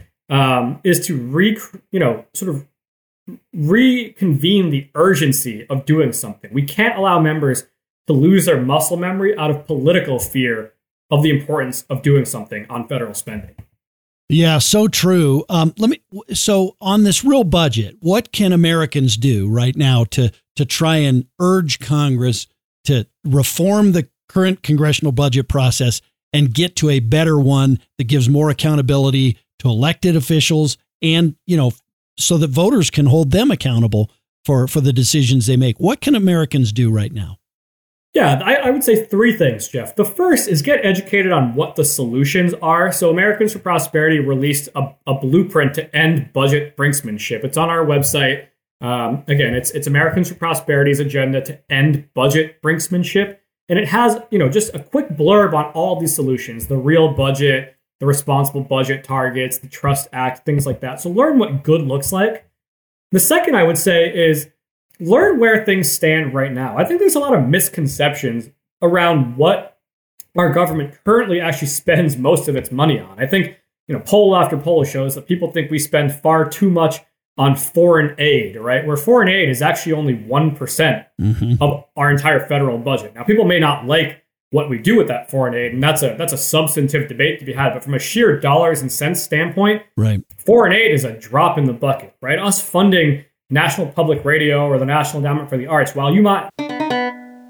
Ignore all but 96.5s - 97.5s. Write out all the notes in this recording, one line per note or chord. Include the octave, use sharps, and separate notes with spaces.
D4
B3
D#4
B3